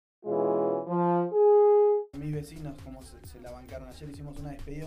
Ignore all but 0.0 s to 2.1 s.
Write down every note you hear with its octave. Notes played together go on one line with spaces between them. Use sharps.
B2 E3 G#3 C#4 F4 G#4
F3
G#4